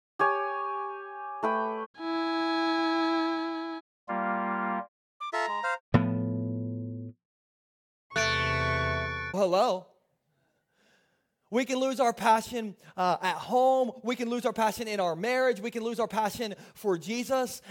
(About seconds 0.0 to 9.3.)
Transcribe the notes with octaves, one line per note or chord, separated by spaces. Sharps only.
G4 C#5 G#5
A3 B4 G5
E4 G#5
G3 A#3 F4
D6
F4 A4 E5 A#5
G#3
C5 F5
A2 F3 B3
E2 C3 A3 C#6 F#6 A6 D7